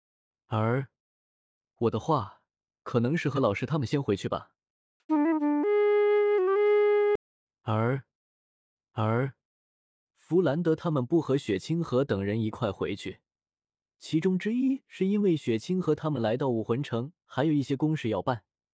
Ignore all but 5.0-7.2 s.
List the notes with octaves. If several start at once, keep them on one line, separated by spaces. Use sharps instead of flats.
D#4
D4
E4
D#4
D4
G#4
F#4
G4
G#4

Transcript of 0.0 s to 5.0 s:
而，我的话可能是和老师他们先回去吧。